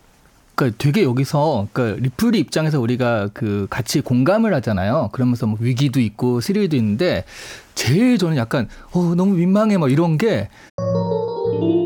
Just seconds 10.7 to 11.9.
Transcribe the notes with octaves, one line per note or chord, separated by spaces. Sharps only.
A2 F3 C#5
A#4
A#4
A4
A#4
G4
A2 F3 A4
D4
E4
F4